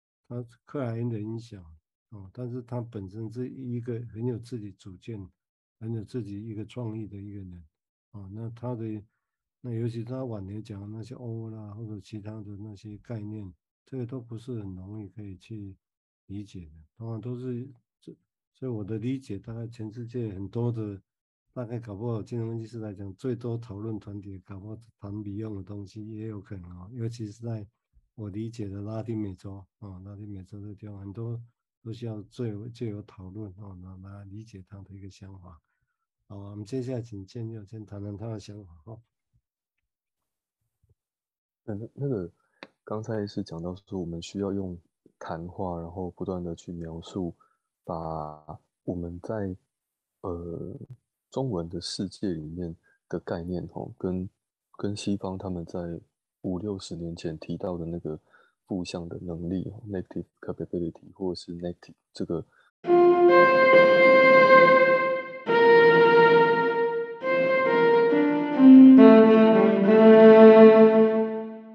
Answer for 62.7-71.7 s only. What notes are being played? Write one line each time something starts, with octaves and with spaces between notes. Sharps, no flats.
F4
C5
C5
A#4
C5
A#4
D4
C4
A3
A3
G3
A3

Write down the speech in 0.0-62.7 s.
他克莱因的影响啊，但是他本身是一个很有自己主见、很有自己一个创意的一个人啊。那他的 那尤其他晚年讲的那些 O 啦，或者其他的那些概念。这个都不是很容易可以去理解的，当然都是这，所以我的理解，大概全世界很多的，大概搞不好金融分析师来讲，最多讨论团体搞不好谈 Beyond 的东西也有可能啊，尤其是在 我理解的拉丁美洲啊，拉丁美洲的地方很多都需要最有最有讨论啊，来来理解他的一个想法。好，我们接下来请建佑先谈谈他的想法哈。那那个。刚才是讲到说，我们需要用谈话，然后不断的去描述，把我们在呃中文的世界里面的概念，吼，跟跟西方他们在五六十年前提到的那个 负向的能力，negative capability，或是 negative 这个